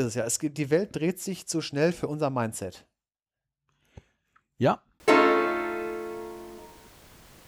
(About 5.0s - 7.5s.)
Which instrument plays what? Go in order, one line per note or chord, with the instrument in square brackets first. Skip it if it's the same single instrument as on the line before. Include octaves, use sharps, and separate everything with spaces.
[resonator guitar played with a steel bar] A3 C#4 D#4 F4 A4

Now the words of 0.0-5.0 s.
es ja. Es, die Welt dreht sich zu schnell für unser Mindset. Ja,